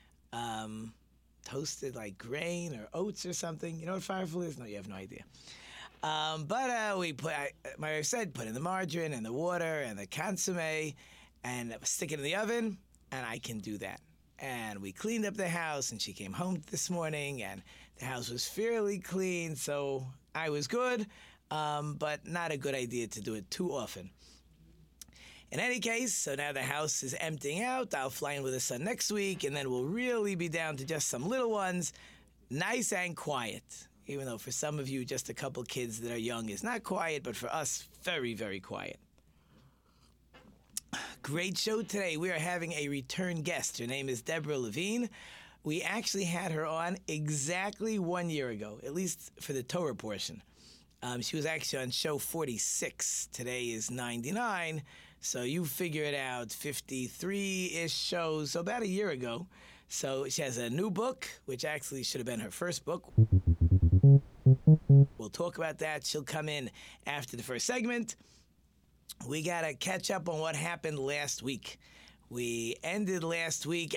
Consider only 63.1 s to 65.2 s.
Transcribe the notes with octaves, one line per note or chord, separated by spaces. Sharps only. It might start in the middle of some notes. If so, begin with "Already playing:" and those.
A2
F#2
E2
E2
F#2
E2
F#2
C#3
C3
D#3
C#3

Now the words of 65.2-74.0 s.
We'll talk about that. She'll come in after the first segment. We got to catch up on what happened last week. We ended last week.